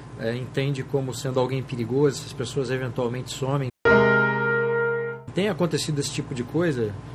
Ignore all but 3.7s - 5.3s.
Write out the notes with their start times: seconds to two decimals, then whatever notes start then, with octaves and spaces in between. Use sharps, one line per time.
3.85 C3 G#3 A#4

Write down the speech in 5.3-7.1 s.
Tem acontecido esse tipo de coisa?